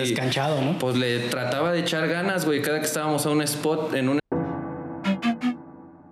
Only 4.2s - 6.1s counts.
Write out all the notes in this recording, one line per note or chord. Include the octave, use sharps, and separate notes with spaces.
G1 F2 C#3 E3
G3
A#3
B3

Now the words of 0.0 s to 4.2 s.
Descanchado, ¿no? Pues le trataba de echar ganas, güey, cada que estábamos a un spot, en un